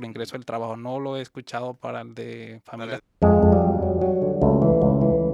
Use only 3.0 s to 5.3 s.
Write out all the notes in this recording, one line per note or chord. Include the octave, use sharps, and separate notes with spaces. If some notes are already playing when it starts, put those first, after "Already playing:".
F2 G#3
F2
G3
F#3
F#3
F#3
D3
C#2 A3
E3
C#2
E3